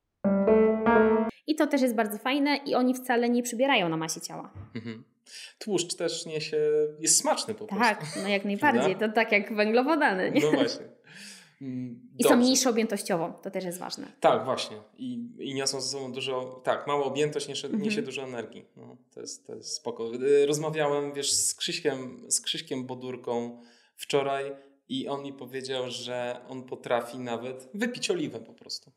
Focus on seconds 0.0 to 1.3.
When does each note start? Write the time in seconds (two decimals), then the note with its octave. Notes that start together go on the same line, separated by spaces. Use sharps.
0.24 G3
0.47 A3
0.86 A#3
0.95 A3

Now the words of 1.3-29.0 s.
I to też jest bardzo fajne i oni wcale nie przybierają na masie ciała. Mhm. Tłuszcz też niesie, jest smaczny po prostu. Tak, no jak najbardziej. To tak jak węglowodany. Nie? No właśnie. Mm, I są mniejsze objętościowo, to też jest ważne. Tak, właśnie. I, i niosą ze sobą dużo, tak, mała objętość niesie, mhm. niesie dużo energii. No, to, jest, to jest spoko. Y, rozmawiałem, wiesz, z Krzyśkiem, z Krzyśkiem Bodurką wczoraj i on mi powiedział, że on potrafi nawet wypić oliwę po prostu.